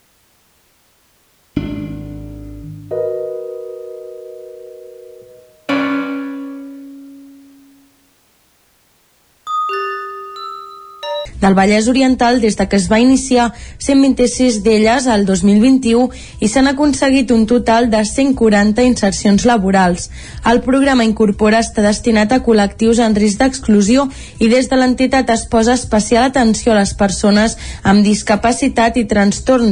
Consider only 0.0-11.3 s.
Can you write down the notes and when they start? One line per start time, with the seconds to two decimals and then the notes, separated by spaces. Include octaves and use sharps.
1.56 G#1 D4
2.91 F#4 A#4 B4 D#5
5.69 C#4 B4 D5
9.47 D#6
9.69 G4 F#6 A6
10.36 E6
11.03 D5 A#5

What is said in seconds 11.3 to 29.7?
del Vallès Oriental des de que es va iniciar 126 d'elles al 2021 i s'han aconseguit aconseguit un total de 140 insercions laborals. El programa Incorpora està destinat a col·lectius en risc d'exclusió i des de l'entitat es posa especial atenció a les persones amb discapacitat i trastorn